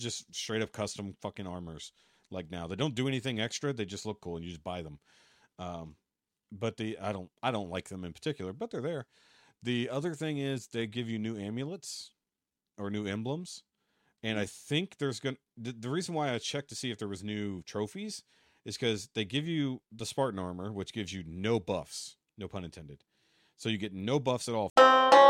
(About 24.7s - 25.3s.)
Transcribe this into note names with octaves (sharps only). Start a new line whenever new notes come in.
C#3 C4
F3 G#3 C#4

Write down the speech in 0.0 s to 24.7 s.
just straight up custom fucking armors. Like now, they don't do anything extra. They just look cool, and you just buy them. Um, but the I don't I don't like them in particular, but they're there. The other thing is they give you new amulets or new emblems, and I think there's gonna the, the reason why I checked to see if there was new trophies is because they give you the Spartan armor, which gives you no buffs, no pun intended. So you get no buffs at all